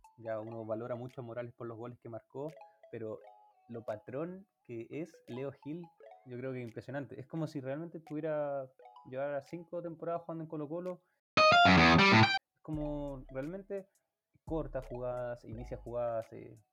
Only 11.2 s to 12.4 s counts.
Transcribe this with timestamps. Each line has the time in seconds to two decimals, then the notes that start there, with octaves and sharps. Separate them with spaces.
11.38 D#5
11.52 F5
11.65 F#2
11.77 E2
11.99 G3
12.12 A2
12.23 G5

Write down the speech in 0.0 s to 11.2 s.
ya uno valora mucho a Morales por los goles que marcó, pero lo patrón que es Leo Gil, yo creo que es impresionante. Es como si realmente estuviera llevar cinco temporadas jugando en Colo Colo,